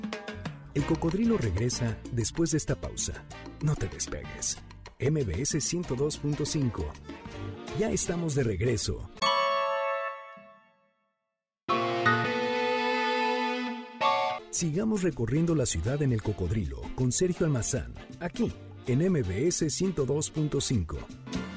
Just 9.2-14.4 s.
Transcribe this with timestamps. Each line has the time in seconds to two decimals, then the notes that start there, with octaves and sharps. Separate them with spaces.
9.22 C#5 E5 A5 B5 C#6 D6
11.69 C3 A#3 F4 C#6 E6
12.06 A#2 A4 D#6 F#6 A#6
12.24 B3 A4
14.01 C#5 D#5 F#5 A5 C#6 D6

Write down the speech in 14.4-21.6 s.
Sigamos recorriendo la ciudad en el cocodrilo con Sergio Almazán, aquí en MBS 102.5.